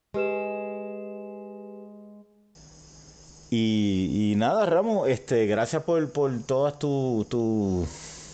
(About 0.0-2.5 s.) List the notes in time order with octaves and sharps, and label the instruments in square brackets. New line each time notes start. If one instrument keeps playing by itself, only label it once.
[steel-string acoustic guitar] G#3 [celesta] G4 B4 E7